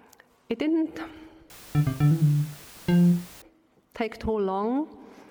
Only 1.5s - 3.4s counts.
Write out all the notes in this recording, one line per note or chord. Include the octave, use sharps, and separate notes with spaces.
D3
C3
D3
E3
D3
F3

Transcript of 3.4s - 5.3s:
take too long,